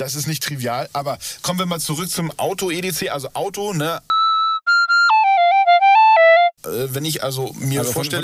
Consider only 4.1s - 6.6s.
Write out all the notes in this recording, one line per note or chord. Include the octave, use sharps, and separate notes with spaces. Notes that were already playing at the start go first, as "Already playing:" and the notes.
Already playing: E6
F6
F6
A5
G5
F5
G5
F5
G5
A5
E5
F5